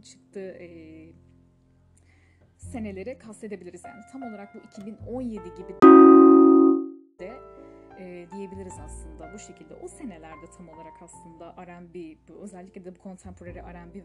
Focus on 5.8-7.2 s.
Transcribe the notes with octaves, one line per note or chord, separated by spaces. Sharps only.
C#4 E4 F#4 D#6